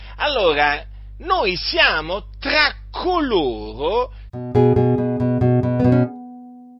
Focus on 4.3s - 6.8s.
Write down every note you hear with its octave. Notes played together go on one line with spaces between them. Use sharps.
B2
B2 G#4
B2 G#4
B2
B2
B2
B2
B2 B3
C#4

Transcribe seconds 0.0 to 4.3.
allora noi siamo tra coloro